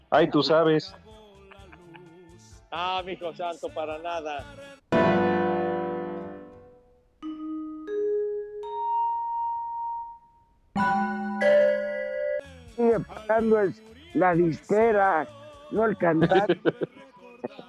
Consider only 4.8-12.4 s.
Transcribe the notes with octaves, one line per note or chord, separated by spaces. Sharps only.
G2 F3 A3 B3 B4 E5
D#4
G#4
A#5
G#3 G5 B5 F#6
C5 D5 G#6 B6